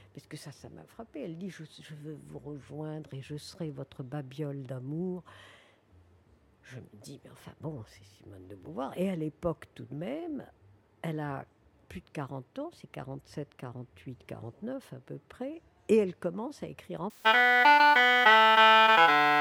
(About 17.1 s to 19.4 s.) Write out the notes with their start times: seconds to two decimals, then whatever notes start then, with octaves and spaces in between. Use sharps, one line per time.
17.25 A3
17.33 B3
17.65 D4
17.80 D4
17.95 B3
18.25 A3
18.57 A3
18.88 A3
18.97 E3
19.07 D3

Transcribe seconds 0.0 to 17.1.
parce que ça, ça m'a frappé, elle dit, je, je veux vous rejoindre et je serai votre babiole d'amour je me dis, mais enfin bon, c'est Simone de Beauvoir. Et à l'époque tout de même, elle a plus de 40 ans, c'est 47, 48, 49 à peu près, et elle commence à écrire en